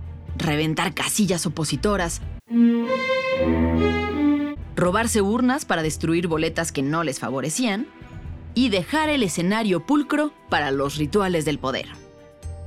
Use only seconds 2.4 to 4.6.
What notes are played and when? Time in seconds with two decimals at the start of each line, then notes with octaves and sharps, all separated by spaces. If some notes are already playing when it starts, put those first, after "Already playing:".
2.51 A#3
2.86 C5
3.41 E2
3.78 G#4
4.14 D4